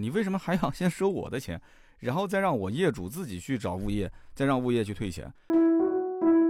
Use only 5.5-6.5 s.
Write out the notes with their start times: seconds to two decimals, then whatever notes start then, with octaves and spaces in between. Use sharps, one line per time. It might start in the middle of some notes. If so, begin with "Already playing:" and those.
Already playing: E4
5.79 F#4
6.21 E4